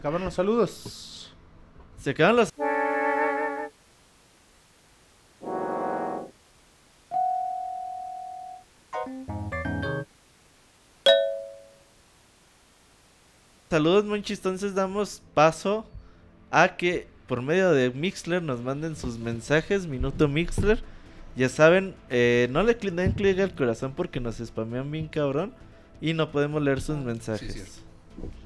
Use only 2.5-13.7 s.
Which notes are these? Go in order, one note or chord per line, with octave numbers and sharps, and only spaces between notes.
C#4 D4 A4 G#5
E2 G#2 C3 F#3 A#3 F#4
F5 F#5
B4 C5 D#5 F#5 A#5 C6
C4
F2 G#2
E2 C#5 D6 A6 C7
E2 G#2 C#4 G6
C3 D#3 D#4 G#4 C#5 G6
C#5 E5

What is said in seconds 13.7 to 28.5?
saludos, Monchi. Entonces damos paso a que por medio de Mixler nos manden sus mensajes. Minuto Mixler. Ya saben, eh, no le den clic al corazón porque nos spamean bien cabrón. Y no podemos leer sus mensajes.